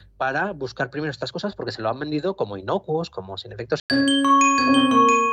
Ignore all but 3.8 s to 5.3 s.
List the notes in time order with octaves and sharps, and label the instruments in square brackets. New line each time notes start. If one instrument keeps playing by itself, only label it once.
[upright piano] C#4 [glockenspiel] G#6
[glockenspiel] G7
C#6
D#7
[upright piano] C4 [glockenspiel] G#6
[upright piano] C#4
[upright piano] C4 [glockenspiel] G7
[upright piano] A#3 [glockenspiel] C#6
[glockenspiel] D#7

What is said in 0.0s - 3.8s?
para buscar primero estas cosas porque se lo han vendido como inocuos, como sin efectos